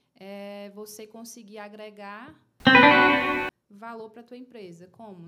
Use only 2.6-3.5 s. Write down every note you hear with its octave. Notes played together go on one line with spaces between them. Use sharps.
C4
B4
D4
F#4